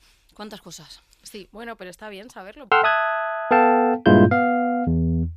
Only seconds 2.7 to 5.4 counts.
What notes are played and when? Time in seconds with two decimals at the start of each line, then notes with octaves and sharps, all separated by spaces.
2.72 A4 F#5 G5 C6 E6 F6
2.83 E5 A5 D#6 F#6 G#6
3.51 B3 A4 F5 G5 A5
4.06 G2 A#2 G#3 E4 F4 G6
4.31 B3 F5
4.87 E2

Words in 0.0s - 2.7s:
¿Cuántas cosas? Sí, Bueno, pero está bien saberlo.